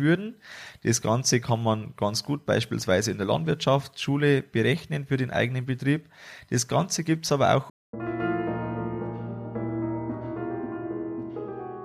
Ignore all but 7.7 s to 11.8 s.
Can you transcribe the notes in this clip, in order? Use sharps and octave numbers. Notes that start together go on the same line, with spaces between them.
A#2 E4
F4
E4
F3 A3 F4
E4
A#2 D#4
F3 A3
A#2
G3
D#4
A#2 E4
E4
G3 D#4
E4
B2 D#4
E4
G#3 F4
G4
B2 E4
F4
E4
G#3
B2
G#4
G#3 G4
F#4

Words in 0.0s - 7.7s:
würden. Das Ganze kann man ganz gut beispielsweise in der Landwirtschaftsschule berechnen für den eigenen Betrieb. Das Ganze gibt's aber auch